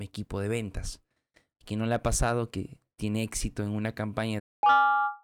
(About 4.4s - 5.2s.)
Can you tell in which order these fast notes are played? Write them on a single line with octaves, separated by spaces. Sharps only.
G#5 D6 F6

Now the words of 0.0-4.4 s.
mi equipo de ventas. ¿Quién no le ha pasado que tiene éxito en una campaña